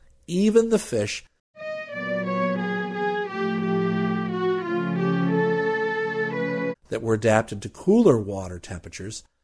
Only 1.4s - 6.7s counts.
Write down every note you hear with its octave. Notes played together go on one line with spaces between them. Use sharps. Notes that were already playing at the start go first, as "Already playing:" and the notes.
D#5
A#2 F#3 B3 D5
C#5
G#4
G#4
A2 F3 A3 G4
G4
F#4
C#3 F3 A3 C#4 F4
G4
A4
C#3 F3 A3 C#4
B4